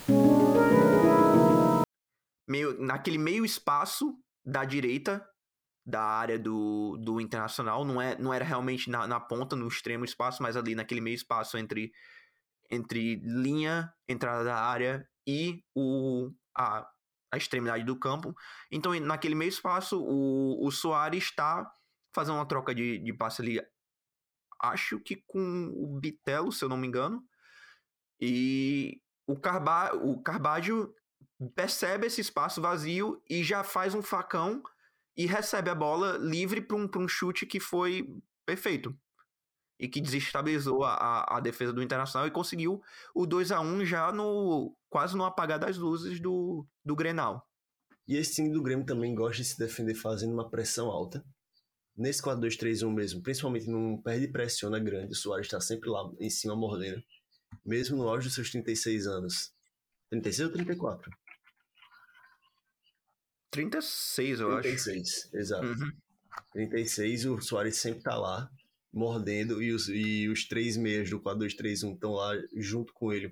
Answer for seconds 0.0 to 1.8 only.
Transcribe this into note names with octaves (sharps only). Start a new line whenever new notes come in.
B2 G#3 C#4
D4
G#4
A#4
D#3 F#3 A3 B4
A#4
G#4
E4
D#4
C#3 F3 A#3 E4
D#4